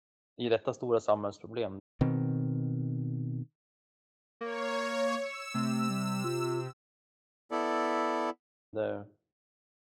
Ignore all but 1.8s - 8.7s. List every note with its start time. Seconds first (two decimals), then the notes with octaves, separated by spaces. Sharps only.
2.01 B2 D#3 C4
4.41 A#3 C#5
5.21 E6 C#7
5.54 C3 A3
5.90 G3
6.24 F4
7.51 B3 E4 A4 D5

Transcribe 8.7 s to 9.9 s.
Det,